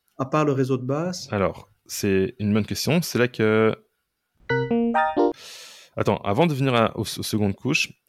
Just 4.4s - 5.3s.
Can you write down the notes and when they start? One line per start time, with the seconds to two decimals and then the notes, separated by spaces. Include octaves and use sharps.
4.49 C3 A#4 F#6 B6
4.71 A#3
4.94 D#5 G5 A#5 D#6 F6 A6
5.17 D4 F4 G4 A#4